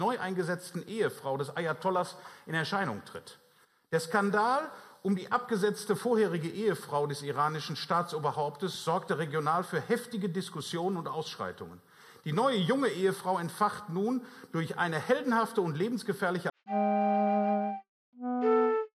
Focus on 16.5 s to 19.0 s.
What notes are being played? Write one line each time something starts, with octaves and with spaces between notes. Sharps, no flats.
G#3 G5
B3
A4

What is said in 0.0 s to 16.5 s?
neu eingesetzten Ehefrau des Ayatollahs in Erscheinung tritt. Der Skandal um die abgesetzte vorherige Ehefrau des iranischen Staatsoberhauptes sorgte regional für heftige Diskussionen und Ausschreitungen. Die neue junge Ehefrau entfacht nun durch eine heldenhafte und lebensgefährliche